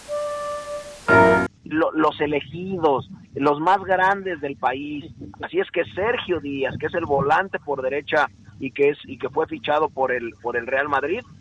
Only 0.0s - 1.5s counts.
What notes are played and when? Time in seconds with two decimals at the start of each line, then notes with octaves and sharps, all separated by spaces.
0.09 D5
1.08 A1 F#2 B2 A#3 E4 F4 A#4 F6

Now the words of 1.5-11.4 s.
lo- los elegidos, los más grandes del país. Así es que Sergio Díaz, que es el volante por derecha y que es y que fue fichado por el por el Real Madrid,